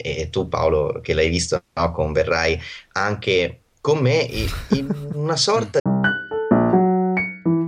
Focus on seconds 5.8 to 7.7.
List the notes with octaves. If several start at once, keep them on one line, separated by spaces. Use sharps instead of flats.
C2
F#6
A4
A#1
F#3
C#7
E3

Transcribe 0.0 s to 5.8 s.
e tu Paolo che l'hai visto no, converrai anche con me in una sorta